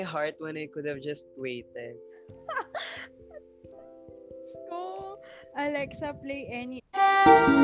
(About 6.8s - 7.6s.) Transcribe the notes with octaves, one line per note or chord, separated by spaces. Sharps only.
G4
E4 A#4
C#4